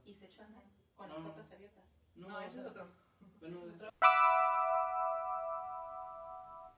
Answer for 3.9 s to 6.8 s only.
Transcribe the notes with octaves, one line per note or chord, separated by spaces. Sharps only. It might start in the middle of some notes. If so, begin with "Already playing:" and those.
E5 F#5 B5 D6 E6